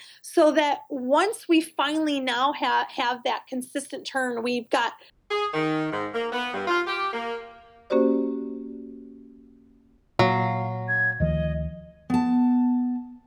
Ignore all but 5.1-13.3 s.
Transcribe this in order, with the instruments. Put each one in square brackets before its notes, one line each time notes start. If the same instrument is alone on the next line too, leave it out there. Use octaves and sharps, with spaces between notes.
[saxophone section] G#4
D#3
G#2
A#3
B3
G2
F4
G4
A#3
[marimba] A#3 C#4 F#4 G4 C5 D5
[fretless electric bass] A#2 [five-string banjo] F#3 [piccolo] F5
[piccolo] G#6
[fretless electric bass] D2 D#3 F3 [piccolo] D#5
[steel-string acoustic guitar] B3 A5